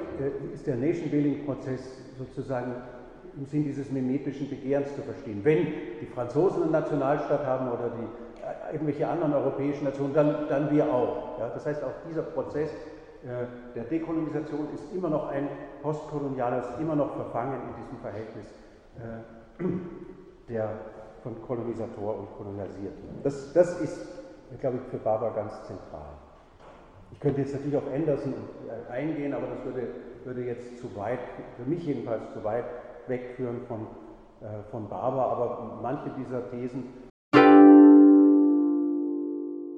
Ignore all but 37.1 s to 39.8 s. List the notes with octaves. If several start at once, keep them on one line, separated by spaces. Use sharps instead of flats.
D4 F4 G4 A4 B4 G5